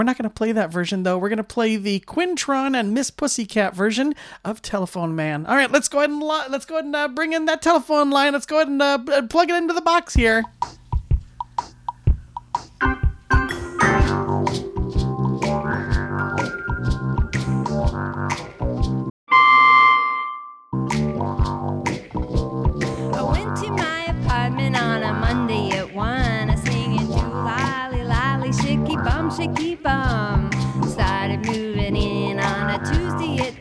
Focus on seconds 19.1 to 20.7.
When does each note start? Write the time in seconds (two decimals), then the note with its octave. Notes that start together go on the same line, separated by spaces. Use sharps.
19.30 C6 D6